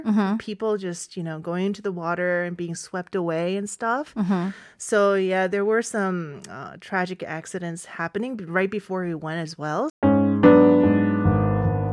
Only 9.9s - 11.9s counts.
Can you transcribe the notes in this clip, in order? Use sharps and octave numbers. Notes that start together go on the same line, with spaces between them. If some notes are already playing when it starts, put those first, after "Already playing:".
G#2 C#4
F#3 B3 D4
G#2
G#1
G#1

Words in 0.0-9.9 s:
Mm-hmm. People just, you know, going into the water and being swept away and stuff. Mm-hmm. So yeah, there were some uh, tragic accidents happening right before we went as well.